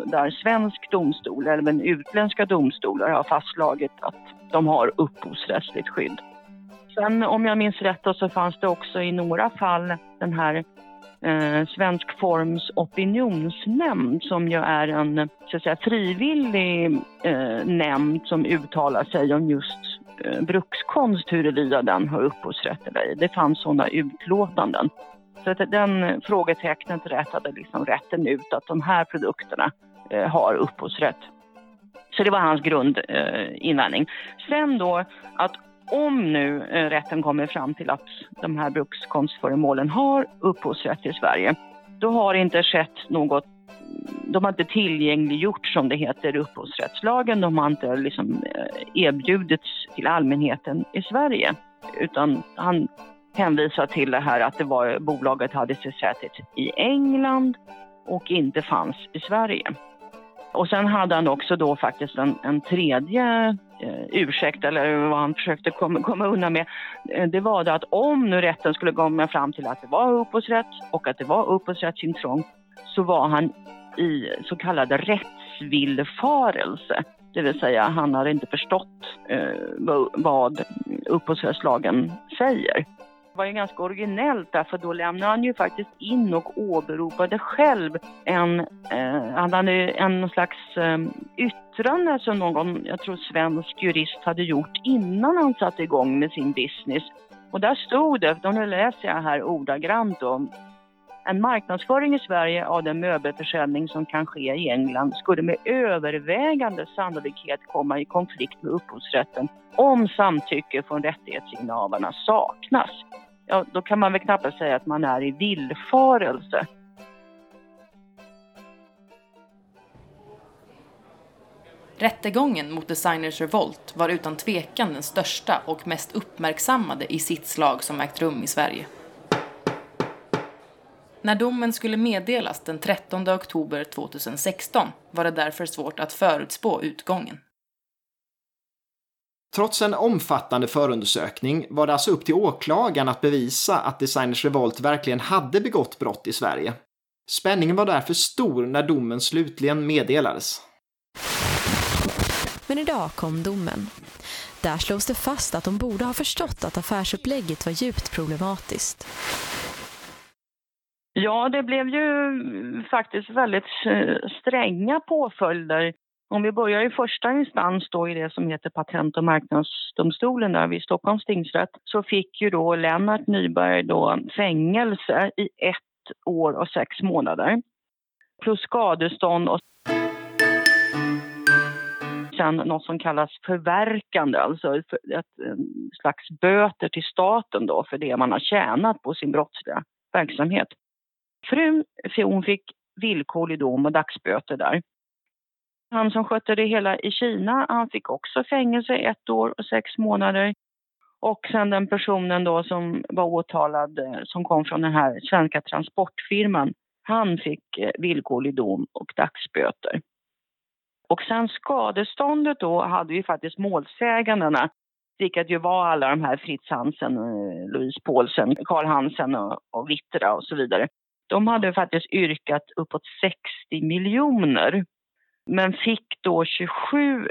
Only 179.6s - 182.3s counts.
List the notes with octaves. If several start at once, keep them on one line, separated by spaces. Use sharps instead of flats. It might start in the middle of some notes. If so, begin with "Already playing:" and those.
B2 B3 E4 A4
B2 B3 E4 A4 A6
A6
D3 B3 D4
D3 B3 D4 G6
D3 B3 D4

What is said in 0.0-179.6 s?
där svensk domstol eller även utländska domstolar har fastslagit att de har upphovsrättsligt skydd. Sen om jag minns rätt så fanns det också i några fall den här eh, Svensk Forms opinionsnämnd som ju är en så att säga, frivillig eh, nämnd som uttalar sig om just eh, brukskonst huruvida den har upphovsrätt eller ej. Det fanns sådana utlåtanden. Så att den frågetecknet rättade liksom rätten ut att de här produkterna eh, har upphovsrätt. Så det var hans grundinvändning. Eh, Sen då att om nu eh, rätten kommer fram till att de här brukskonstföremålen har upphovsrätt i Sverige, då har det inte skett något de har inte tillgängliggjort, som det heter, upphovsrättslagen. De har inte liksom eh, erbjudits till allmänheten i Sverige. Utan han hänvisar till det här att det var, bolaget hade sitt säte i England och inte fanns i Sverige. Och sen hade han också då faktiskt en, en tredje eh, ursäkt, eller vad han försökte komma, komma undan med. Eh, det var det att om nu rätten skulle komma fram till att det var upphovsrätt och att det var upphovsrättsintrång så var han i så kallad rättsvillfarelse. Det vill säga han hade inte förstått eh, vad upphovsrättslagen säger det var ju ganska originellt därför då lämnade han ju faktiskt in och åberopade själv en, eh, han hade en slags eh, yttrande som någon, jag tror svensk jurist hade gjort innan han satte igång med sin business. Och där stod det, nu läser jag här ordagrant då, en marknadsföring i Sverige av den möbelförsäljning som kan ske i England skulle med övervägande sannolikhet komma i konflikt med upphovsrätten om samtycke från rättighetsinnehavarna saknas. Ja, då kan man väl knappast säga att man är i villfarelse. Rättegången mot Designers Revolt var utan tvekan den största och mest uppmärksammade i sitt slag som ägt rum i Sverige. När domen skulle meddelas den 13 oktober 2016 var det därför svårt att förutspå utgången. Trots en omfattande förundersökning var det alltså upp till åklagaren att bevisa att Designers Revolt verkligen hade begått brott i Sverige. Spänningen var därför stor när domen slutligen meddelades. Men idag kom domen. Där slås det fast att de borde ha förstått att affärsupplägget var djupt problematiskt. Ja, det blev ju mm, faktiskt väldigt eh, stränga påföljder. Om vi börjar i första instans då i det som heter Patent och marknadsdomstolen där vid Stockholms tingsrätt så fick ju då Lennart Nyberg då fängelse i ett år och sex månader. Plus skadestånd och